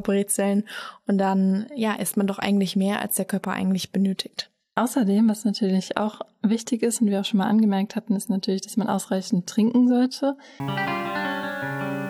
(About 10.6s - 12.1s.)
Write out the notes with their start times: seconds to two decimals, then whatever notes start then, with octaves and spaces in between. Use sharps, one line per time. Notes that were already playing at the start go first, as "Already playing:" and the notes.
Already playing: C#3
10.68 G3
10.77 G4
10.87 G3 F4
11.05 G3
11.15 D4
11.25 C#4
11.43 C#4
11.62 C#3
11.81 G3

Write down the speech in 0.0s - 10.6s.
Brezeln. Und dann, ja, isst man doch eigentlich mehr, als der Körper eigentlich benötigt. Außerdem, was natürlich auch wichtig ist und wir auch schon mal angemerkt hatten, ist natürlich, dass man ausreichend trinken sollte.